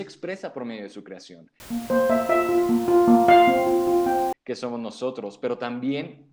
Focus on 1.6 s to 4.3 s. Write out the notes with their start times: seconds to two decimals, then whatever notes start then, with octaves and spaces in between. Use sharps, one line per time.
1.70 A#3
1.90 A#3 C5
2.09 A#3 E5
2.29 F4 E5
2.49 F4
2.69 A#3
2.88 F4
3.08 A#3
3.28 F4 F5
3.48 C4
3.67 F4
3.87 F4
4.06 C4 G5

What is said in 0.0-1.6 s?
se expresa por medio de su creación,